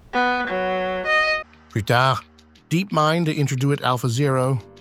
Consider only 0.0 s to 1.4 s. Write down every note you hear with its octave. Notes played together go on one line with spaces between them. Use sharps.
B3
F#3
D#5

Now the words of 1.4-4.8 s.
Plus tard, DeepMind introduit AlphaZero,